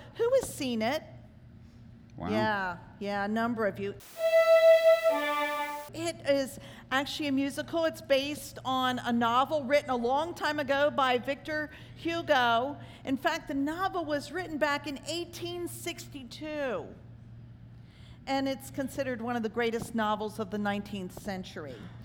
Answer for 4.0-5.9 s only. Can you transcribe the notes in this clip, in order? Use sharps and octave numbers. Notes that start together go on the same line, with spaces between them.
E5
D4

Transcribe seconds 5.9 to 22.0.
It is actually a musical. It's based on a novel written a long time ago by Victor Hugo. In fact, the novel was written back in 1862. And it's considered one of the greatest novels of the 19th century.